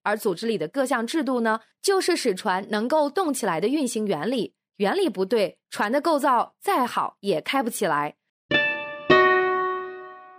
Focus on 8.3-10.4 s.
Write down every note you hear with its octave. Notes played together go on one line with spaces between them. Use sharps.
D5 A5
F#4 D#5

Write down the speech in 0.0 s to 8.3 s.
而组织里的各项制度呢，就是使船能够动起来的运行原理。原理不对，船的构造再好也开不起来。